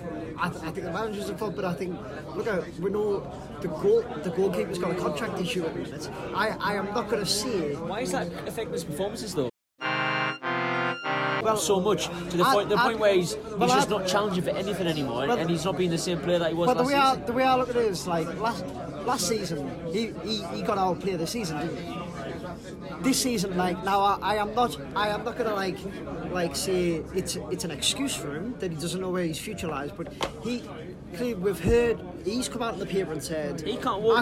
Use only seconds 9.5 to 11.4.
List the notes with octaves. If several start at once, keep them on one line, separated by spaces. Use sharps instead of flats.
C3 D#3 G#3 C4 F6
C3 F3 B3 F4
F6
C3 D#3 G3 D4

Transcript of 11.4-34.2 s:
Well, so much to the I- point, the I- point where he's, he's just I- not challenging for anything anymore, Well, and he's not being the same player that he was But the last way I, season. the way I look at it is like last last season he, he, he got our player of the season, didn't he? This season, like now, I, I am not I am not gonna like like say it's it's an excuse for him that he doesn't know where his future lies. But he clearly we've heard he's come out in the paper and said He can't walk I